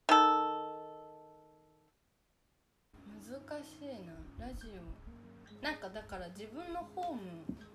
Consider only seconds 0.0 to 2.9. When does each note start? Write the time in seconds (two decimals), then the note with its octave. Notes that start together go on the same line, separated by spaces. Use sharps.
0.09 D#3 A4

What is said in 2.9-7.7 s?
難しいな。ラジオ。なんかだから自分のホーム